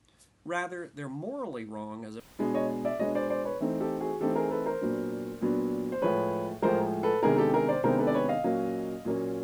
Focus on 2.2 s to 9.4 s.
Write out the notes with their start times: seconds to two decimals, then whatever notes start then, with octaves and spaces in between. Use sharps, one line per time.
2.39 B2 G#3 B3 D4
2.54 C#5 D#5
2.85 D5 E5
2.99 B2 G#3 B3 D4 C#5 D#5
3.15 C5 D5
3.30 C5 D5
3.45 B4 C#5
3.60 E3 A3 C4 D#4
3.80 G4 A4
4.01 F#4 G#4
4.20 E3 A3 C4 D#4 G4 A4
4.36 G#4 A#4
4.51 A4 B4
4.66 A#4 C5
4.81 A#2 F#3 B3 D4
5.41 A#2 F#3 B3 D4
5.92 C5
6.02 A2 F3 G#3 B4 C#5
6.62 A2 F3 G#3 A#4 C5
7.03 A4 B4
7.23 C3 D#3 G#3 B3 D4 G#4 A#4
7.38 G4 A4
7.54 G#4 A#4
7.68 C5 D5
7.83 C3 D#3 G#3 B3 D4 A#4 C5
7.99 A4 B4
8.07 D5
8.14 B4 C#5
8.29 D#5 F5
8.44 A#2 F#3 A#3 C#4
9.05 A#2 F#3 A#3 C#4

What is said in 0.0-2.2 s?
Rather, they're morally wrong as a